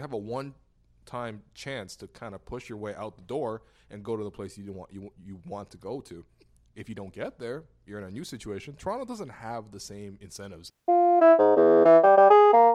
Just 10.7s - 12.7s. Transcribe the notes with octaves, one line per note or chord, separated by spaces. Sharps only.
F4
E4
G#2
E2
E3
G3
G3
G#4
A#3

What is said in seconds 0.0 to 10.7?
have a one time chance to kind of push your way out the door and go to the place you want you you want to go to. If you don't get there, you're in a new situation. Toronto doesn't have the same incentives